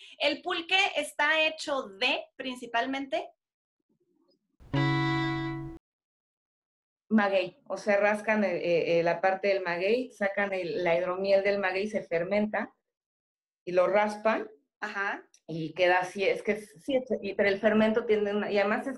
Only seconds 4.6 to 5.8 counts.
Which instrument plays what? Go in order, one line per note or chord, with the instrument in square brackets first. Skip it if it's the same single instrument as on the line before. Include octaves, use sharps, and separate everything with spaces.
[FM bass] C#3 [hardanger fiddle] E4 F#4